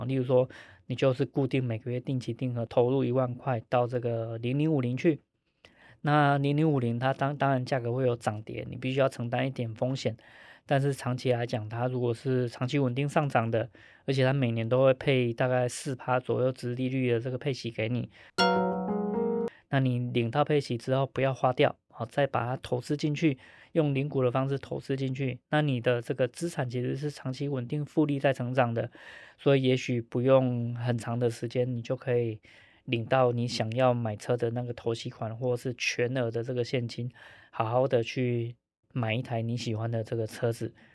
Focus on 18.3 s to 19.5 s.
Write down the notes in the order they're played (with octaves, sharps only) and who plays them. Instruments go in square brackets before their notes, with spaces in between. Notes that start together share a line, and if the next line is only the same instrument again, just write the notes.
[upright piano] F#3 [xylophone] B4 F5 A#5 F6
[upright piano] F#3
F#3
G#3
A#3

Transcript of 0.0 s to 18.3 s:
例如说，你就是固定每个月定期定额投入一万块到这个零零五零去。那零零五零它当当然价格会有涨跌，你必须要承担一点风险，但是长期来讲，它如果是长期稳定上涨的，而且它每年都会配大概四趴左右值利率的这个配息给你，